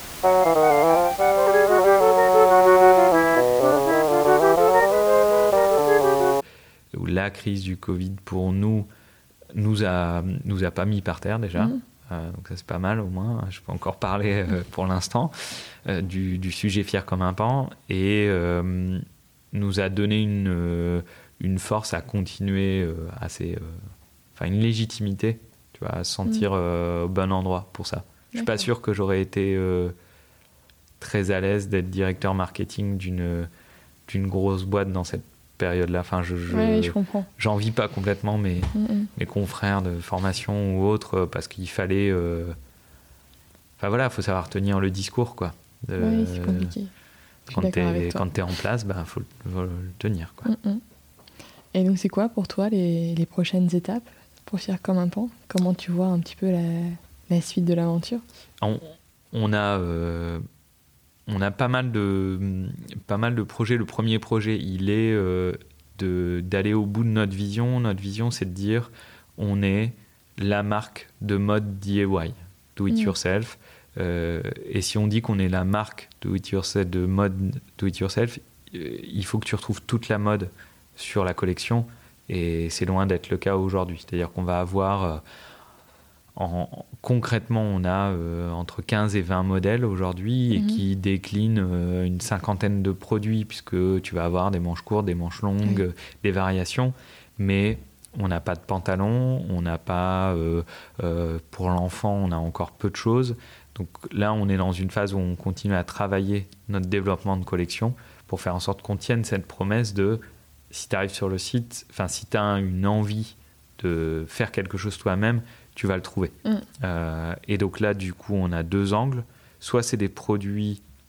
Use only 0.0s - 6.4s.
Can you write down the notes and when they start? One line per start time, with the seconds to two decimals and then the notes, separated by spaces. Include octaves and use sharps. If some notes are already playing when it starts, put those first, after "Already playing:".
0.23 F#3 F#5
0.40 F5
0.45 E3
0.55 D#3
0.61 F#5
0.71 D3 F5
0.83 E3 G5
0.95 F3
1.03 G5
1.19 G3 F#5
1.36 C5
1.47 G4
1.52 G#4
1.68 G#3 F#4
1.79 F#3
1.84 G3 G4
1.99 F#3 A4
2.16 A#4
2.32 A4
2.49 F#4
2.64 F#4
2.80 F#4
2.96 F4
3.12 E3 E4
3.36 B2
3.61 C3 D4
3.73 D3
3.77 C#3
3.84 E4
3.92 D#3
4.09 D3 F4
4.25 D3 F#4
4.41 E3 G4
4.57 F3 A4
4.69 F#3 A#4
4.81 G3
4.89 G#3 B4
5.05 C5
5.30 B4
5.53 G3 A#4
5.69 A4
5.78 D3
5.86 G#4
6.02 C#3 G4
6.18 F#4